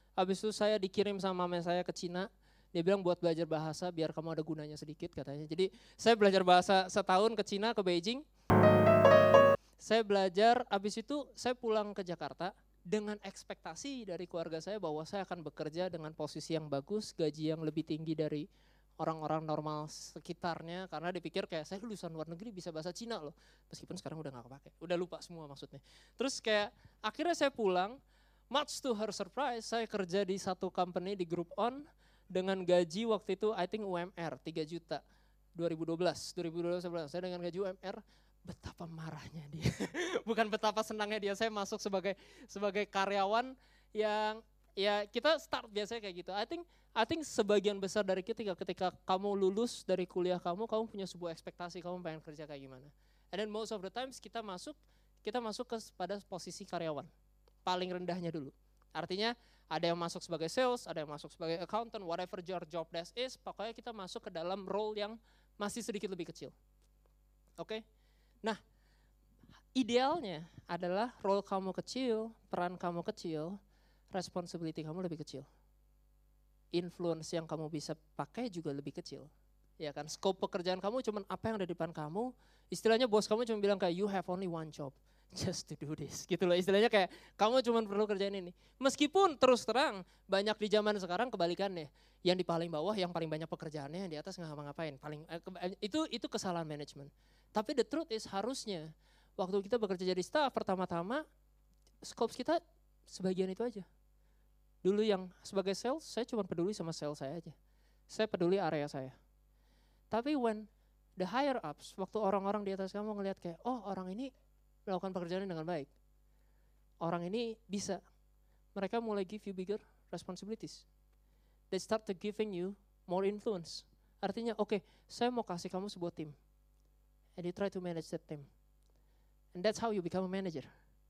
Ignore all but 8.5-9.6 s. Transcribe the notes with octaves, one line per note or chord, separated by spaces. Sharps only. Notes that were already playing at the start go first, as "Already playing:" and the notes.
Already playing: G#1 G#2 F#3 A3
D#5
E5
C#5
D#5
C#5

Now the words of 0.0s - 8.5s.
habis itu saya dikirim sama mama saya ke Cina, dia bilang buat belajar bahasa biar kamu ada gunanya sedikit katanya. Jadi saya belajar bahasa setahun ke Cina, ke Beijing,